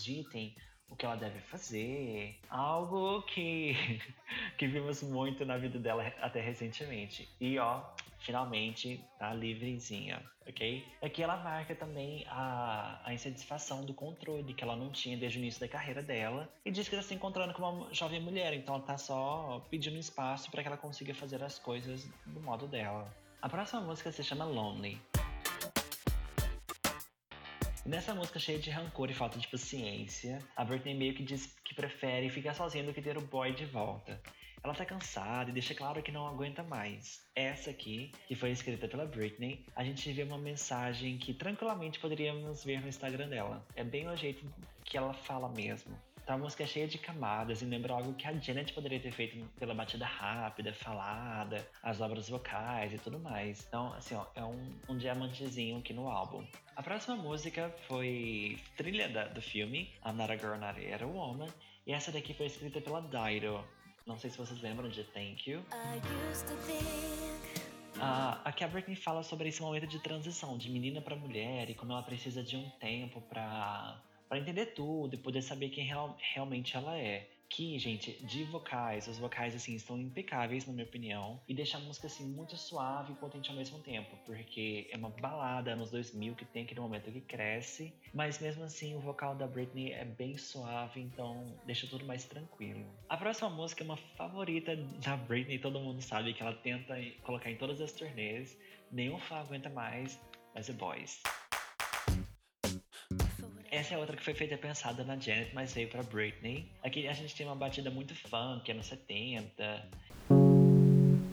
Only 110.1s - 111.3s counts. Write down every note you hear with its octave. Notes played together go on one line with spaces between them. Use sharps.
C#3 F#3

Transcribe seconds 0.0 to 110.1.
ditem o que ela deve fazer, algo que, que vimos muito na vida dela até recentemente. E ó, finalmente tá livrezinha, ok? Aqui ela marca também a, a insatisfação do controle que ela não tinha desde o início da carreira dela e diz que está se encontrando com uma jovem mulher, então ela tá só pedindo espaço para que ela consiga fazer as coisas do modo dela. A próxima música se chama Lonely. Nessa música cheia de rancor e falta de paciência, a Britney meio que diz que prefere ficar sozinha do que ter o boy de volta. Ela tá cansada e deixa claro que não aguenta mais. Essa aqui, que foi escrita pela Britney, a gente vê uma mensagem que tranquilamente poderíamos ver no Instagram dela. É bem o jeito que ela fala mesmo. Tá, a música cheia de camadas e lembra algo que a Janet poderia ter feito pela batida rápida, falada, as obras vocais e tudo mais. Então, assim, ó, é um, um diamantezinho aqui no álbum. A próxima música foi trilha da, do filme, I'm Not a Girl, Not a Woman, e essa daqui foi escrita pela Dido. Não sei se vocês lembram de Thank You. Ah, aqui a Britney fala sobre esse momento de transição de menina para mulher e como ela precisa de um tempo para para entender tudo e poder saber quem real, realmente ela é. Que, gente, de vocais, os vocais assim estão impecáveis na minha opinião e deixa a música assim muito suave e potente ao mesmo tempo, porque é uma balada anos 2000 que tem aquele momento que cresce, mas mesmo assim o vocal da Britney é bem suave, então deixa tudo mais tranquilo. A próxima música é uma favorita da Britney, todo mundo sabe que ela tenta colocar em todas as turnês, nenhum fã aguenta mais, mas é Boys. Essa é outra que foi feita pensada na Janet, mas veio pra Britney. Aqui a gente tem uma batida muito funk, anos 70,